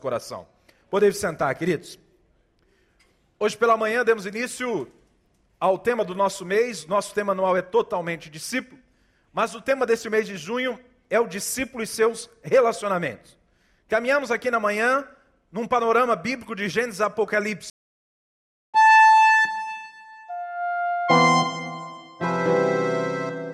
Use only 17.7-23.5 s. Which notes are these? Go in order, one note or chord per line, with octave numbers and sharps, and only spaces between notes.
A5
F5
E3 B3 C4 C6
C3 F3 C#4 B4 C5 E5
E3 G3 F#4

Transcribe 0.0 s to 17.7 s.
coração. Podemos sentar, queridos? Hoje pela manhã demos início ao tema do nosso mês. Nosso tema anual é totalmente discípulo, mas o tema desse mês de junho é o discípulo e seus relacionamentos. Caminhamos aqui na manhã num panorama bíblico de Gênesis e Apocalipse.